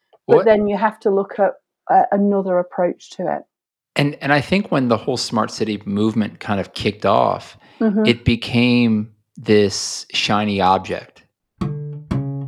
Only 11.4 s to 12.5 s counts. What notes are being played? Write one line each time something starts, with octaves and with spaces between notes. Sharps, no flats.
D3
C#3